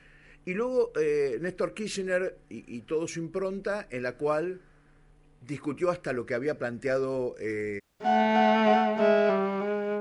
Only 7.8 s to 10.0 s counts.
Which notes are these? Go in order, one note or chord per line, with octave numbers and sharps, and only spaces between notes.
A3 F#5
F#5
F#5
G#3 E5
G3
G#3